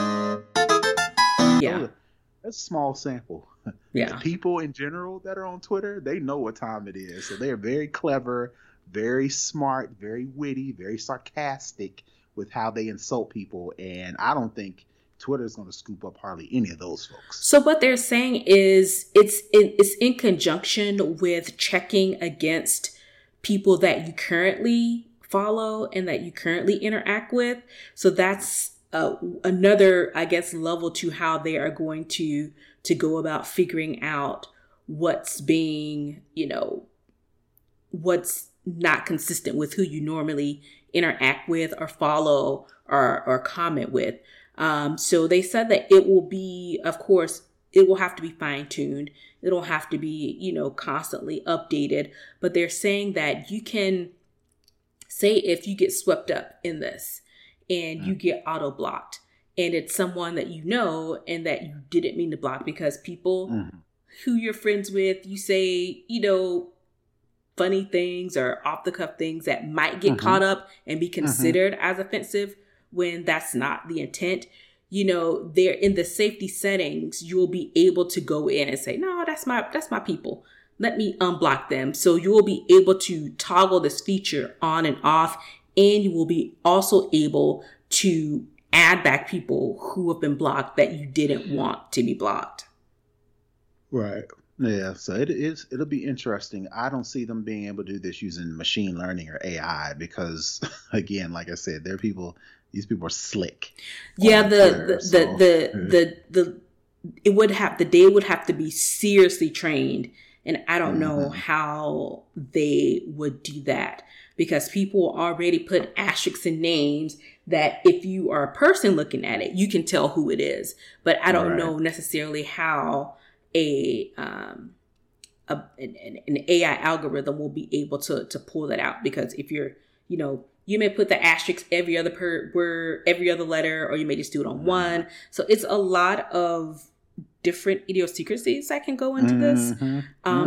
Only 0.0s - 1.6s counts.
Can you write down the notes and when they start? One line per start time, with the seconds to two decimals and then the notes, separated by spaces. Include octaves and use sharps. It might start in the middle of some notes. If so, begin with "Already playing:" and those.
Already playing: G#2 G#3 D4
0.56 F4 A4
0.69 E4 G#4
0.83 A4 C5
0.97 F5 A5
1.18 G#5 B5
1.38 C3 E3 B3 D4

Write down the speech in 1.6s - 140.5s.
yeah. Those are, that's a small sample. Yeah. people in general that are on Twitter, they know what time it is. So they're very clever, very smart, very witty, very sarcastic with how they insult people. And I don't think Twitter is going to scoop up hardly any of those folks. So what they're saying is it's it's in conjunction with checking against people that you currently follow and that you currently interact with. So that's uh, another, I guess, level to how they are going to to go about figuring out what's being, you know, what's not consistent with who you normally interact with or follow or or comment with. Um, so they said that it will be, of course, it will have to be fine tuned. It'll have to be, you know, constantly updated. But they're saying that you can say if you get swept up in this and you get auto blocked and it's someone that you know and that you didn't mean to block because people mm-hmm. who you're friends with, you say, you know, funny things or off the cuff things that might get mm-hmm. caught up and be mm-hmm. considered mm-hmm. as offensive when that's not the intent you know they're in the safety settings you'll be able to go in and say no that's my that's my people let me unblock them so you will be able to toggle this feature on and off and you will be also able to add back people who have been blocked that you didn't want to be blocked right yeah, so it is. It'll be interesting. I don't see them being able to do this using machine learning or AI because, again, like I said, there are people. These people are slick. Yeah, the Twitter, the, so. the, the the the it would have the day would have to be seriously trained, and I don't mm-hmm. know how they would do that because people already put asterisks in names that if you are a person looking at it, you can tell who it is. But I don't right. know necessarily how a um, a, an, an, AI algorithm will be able to to pull that out because if you're you know you may put the asterisk every other per word every other letter or you may just do it on mm-hmm. one so it's a lot of different idiosyncrasies that can go into this mm-hmm. Um,